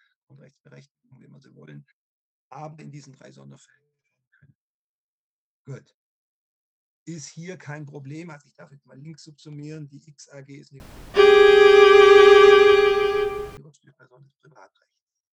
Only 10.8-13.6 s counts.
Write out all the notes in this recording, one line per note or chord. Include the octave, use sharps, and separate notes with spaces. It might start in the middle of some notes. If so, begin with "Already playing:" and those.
G4 G#4